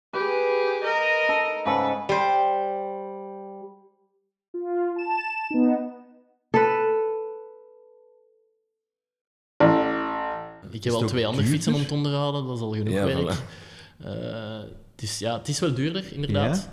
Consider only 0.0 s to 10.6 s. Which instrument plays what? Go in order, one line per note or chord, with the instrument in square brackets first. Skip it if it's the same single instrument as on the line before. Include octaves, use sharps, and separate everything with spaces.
[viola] G4 G#4 [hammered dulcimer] B4
[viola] A#4 D#5
[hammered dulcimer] D#4 A4
[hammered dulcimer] G#2 C#3 A4 [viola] B4
[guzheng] G3 C5
[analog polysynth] F4
A5 E7
B3 D#4
[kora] A4 B4
[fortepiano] A1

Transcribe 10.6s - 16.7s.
Ik heb al twee andere fietsen om te onderhouden, dat is al genoeg Ja, werk. voilà. Eh, is, ja, het is wel duurder, inderdaad.